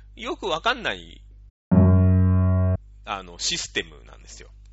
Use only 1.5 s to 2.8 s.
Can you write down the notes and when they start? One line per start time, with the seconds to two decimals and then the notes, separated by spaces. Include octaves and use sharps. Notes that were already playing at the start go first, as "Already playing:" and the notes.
1.72 F#2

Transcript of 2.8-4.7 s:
あの、システムなんですよ。